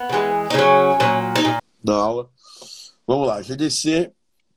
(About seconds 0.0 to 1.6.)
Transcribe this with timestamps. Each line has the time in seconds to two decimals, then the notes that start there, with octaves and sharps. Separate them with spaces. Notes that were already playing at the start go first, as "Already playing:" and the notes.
Already playing: B3
0.09 C#3
0.13 E3 G#3
0.50 D#4
0.54 C#3 F#3 C#4
1.00 A#2 F#3
1.36 D#4
1.45 A#2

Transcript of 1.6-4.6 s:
na aula. Vamos lá, GDC.